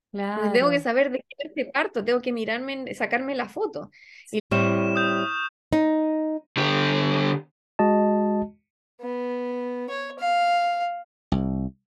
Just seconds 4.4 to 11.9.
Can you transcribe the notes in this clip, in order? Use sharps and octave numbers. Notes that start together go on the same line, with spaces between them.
A2 G3 C4 C#6 F6 E7
D#6 G6
D#4
D3 G4
G#3 F#4 D#5 A5
B3
C#5
F5
C2